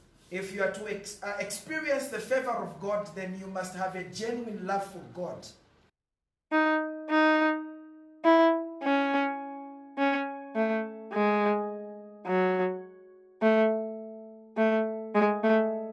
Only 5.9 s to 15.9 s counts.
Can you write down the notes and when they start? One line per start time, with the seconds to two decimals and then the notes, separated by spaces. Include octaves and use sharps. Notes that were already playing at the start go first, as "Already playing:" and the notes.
6.52 D#4
7.10 D#4
8.25 E4
8.83 C#4
9.98 C#4
10.56 A3
11.13 G#3
12.27 F#3
13.42 A3
14.57 A3
15.15 G#3
15.44 A3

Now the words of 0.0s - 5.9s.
if you are to ex uh, experience the favor of God, then you must have a genuine love for God